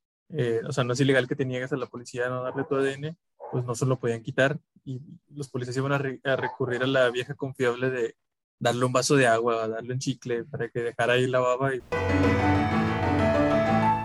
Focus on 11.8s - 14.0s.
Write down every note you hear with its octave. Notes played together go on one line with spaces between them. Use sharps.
F#1 B4
F#2 D3
A1 B4
G2 D3 F#5
A1 F#5
A2 E3
F#1
E2 D3
D2 E5
D3 D5
A1 E5
A2 E3 G5
A5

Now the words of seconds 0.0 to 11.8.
eh, o sea, no es ilegal que te niegues a la policía a no darle tu ADN, pues no se lo podían quitar y los policías iban a, re- a recurrir a la vieja confiable de darle un vaso de agua, darle un chicle para que dejara ahí la baba y